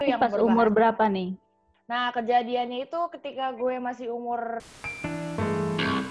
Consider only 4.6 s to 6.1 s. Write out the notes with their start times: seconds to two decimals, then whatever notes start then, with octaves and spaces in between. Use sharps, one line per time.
4.84 D7
5.04 E3 D4
5.38 G2 E3 G#3 A3
5.79 C2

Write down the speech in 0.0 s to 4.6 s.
Itu Pas umur berbahaya. berapa nih? Nah, kejadiannya itu ketika gue masih umur